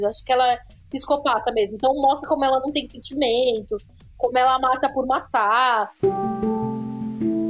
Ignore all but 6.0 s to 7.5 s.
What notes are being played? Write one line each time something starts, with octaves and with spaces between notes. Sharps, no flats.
C3 G4
A3
A3 A4
C3
A3
A3
A3 E4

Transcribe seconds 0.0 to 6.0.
Acho que ela é psicopata mesmo. Então mostra como ela não tem sentimentos, como ela mata por matar,